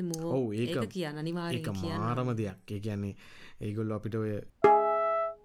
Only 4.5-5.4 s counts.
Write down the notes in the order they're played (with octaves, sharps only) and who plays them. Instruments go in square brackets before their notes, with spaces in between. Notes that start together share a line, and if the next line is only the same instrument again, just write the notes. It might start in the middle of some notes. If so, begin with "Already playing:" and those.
[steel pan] G#4 [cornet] E5